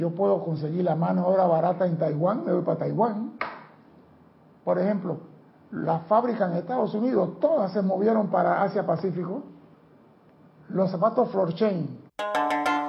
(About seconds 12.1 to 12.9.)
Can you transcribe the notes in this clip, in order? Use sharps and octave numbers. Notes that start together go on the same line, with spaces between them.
G#3
D3
D3
D3 D4 F4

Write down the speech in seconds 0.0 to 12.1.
yo puedo conseguir la mano obra barata en Taiwán, me voy para Taiwán. Por ejemplo, las fábricas en Estados Unidos, todas se movieron para Asia Pacífico. Los zapatos Floor Chain,